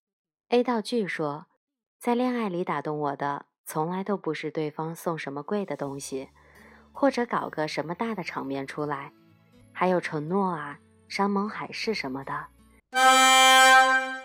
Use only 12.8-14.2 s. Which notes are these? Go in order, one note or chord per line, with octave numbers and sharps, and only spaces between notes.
C4 G5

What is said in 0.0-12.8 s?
A 道具说，在恋爱里打动我的，从来都不是对方送什么贵的东西，或者搞个什么大的场面出来，还有承诺啊、山盟海誓什么的。